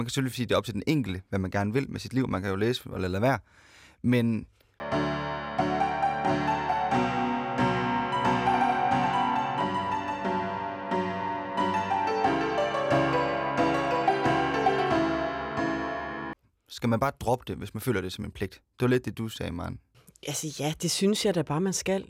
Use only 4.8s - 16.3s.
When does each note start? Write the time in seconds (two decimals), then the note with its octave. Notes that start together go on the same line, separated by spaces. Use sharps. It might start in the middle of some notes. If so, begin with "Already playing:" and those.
Already playing: D2 F#3 D5
4.92 D2 D3 F#3
5.58 D2 D3 F#3 F#5
5.80 G5
6.02 G5
6.25 D2 D3 F#3 G5
6.47 A5
6.69 F#5
6.91 C#2 B2 F#3 G5
7.58 C#2 B2 F#3
8.12 B5
8.24 C#2 B2 F#3 A5
8.47 G5
8.54 F#5
8.61 G5
8.69 F#5
8.91 C#2 B2 F#3 G5
9.03 A5
9.13 B5
9.36 A5
9.58 G2 F#3 B5
9.74 B5
9.92 A5
10.08 A5
10.25 G2 F#3
10.91 G2 F#3
11.57 G2 F#3 B5
11.74 A5
11.91 G5
12.07 A4
12.24 C#2 C#3 E3 G4
12.41 A4
12.58 D5
12.74 C#5
12.91 C#2 C#3 E3 C#5
13.13 B4
13.57 C#2 C#3 E3 B4
13.74 C#5
13.91 B4
14.08 G4
14.24 C#2 C#3 E3 F#4
14.54 A4
14.66 G4
14.78 F#4
14.91 D2 C#3 E3 E4
15.57 D2 C#3 E3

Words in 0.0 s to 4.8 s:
Man kan selvfølgelig sige, at det er op til den enkelte, hvad man gerne vil med sit liv. Man kan jo læse eller lade være. Men